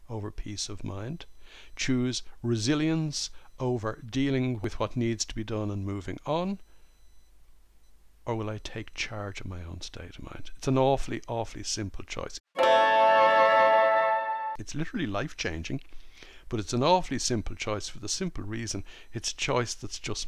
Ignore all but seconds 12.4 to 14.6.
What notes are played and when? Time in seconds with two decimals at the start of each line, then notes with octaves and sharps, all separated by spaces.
12.59 A3 C4 C#5 E5 A5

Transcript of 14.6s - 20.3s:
It's literally life changing, but it's an awfully simple choice for the simple reason it's a choice that's just